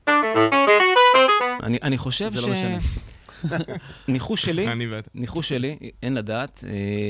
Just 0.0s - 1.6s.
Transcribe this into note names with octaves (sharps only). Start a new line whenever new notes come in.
D4
A3
A2
C#4
G#3
F#4
B4
C4
G#4
B3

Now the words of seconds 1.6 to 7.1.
אני, אני חושב זה ש... לא משנה. ניחוש שלי, אני. ניחוש שלי, אין לדעת, אה,